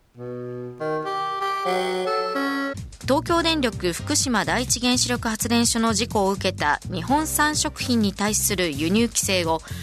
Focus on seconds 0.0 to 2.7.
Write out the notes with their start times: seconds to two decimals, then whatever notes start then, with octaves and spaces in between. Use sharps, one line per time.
0.17 B2
0.81 D#3
1.05 G4
1.41 G4
1.66 F#3
2.07 A4
2.35 C#4